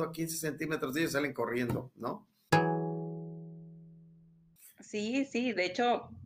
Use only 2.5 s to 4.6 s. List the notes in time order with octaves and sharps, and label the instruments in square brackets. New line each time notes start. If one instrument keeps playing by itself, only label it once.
[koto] E3 F#3 G#4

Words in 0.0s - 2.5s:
a 15 centímetros, ellos salen corriendo, ¿no?